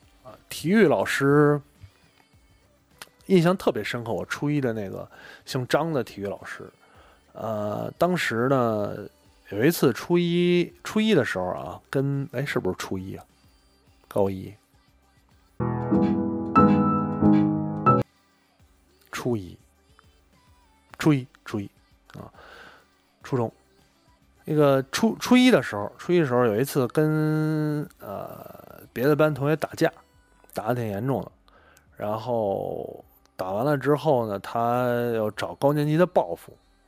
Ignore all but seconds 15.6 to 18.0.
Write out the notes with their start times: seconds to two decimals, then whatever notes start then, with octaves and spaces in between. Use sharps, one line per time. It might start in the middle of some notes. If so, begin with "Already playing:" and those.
Already playing: E2 B2 G#3
15.91 G2 E3 G#3 B3
16.56 G2 D#3 G#3 B3 E6
17.21 G#2 D#3 G#3
17.86 B2 G#3 C#4 E6